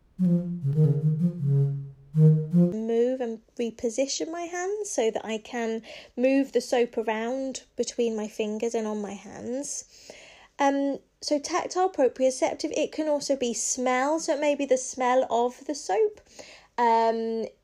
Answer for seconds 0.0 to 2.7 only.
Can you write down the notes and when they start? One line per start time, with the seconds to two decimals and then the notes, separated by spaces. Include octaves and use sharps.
0.19 F#3
0.26 F3
0.62 C#3
0.74 D#3
0.85 C#3
1.01 D#3
1.20 F3
1.39 C#3
2.14 D#3
2.52 F3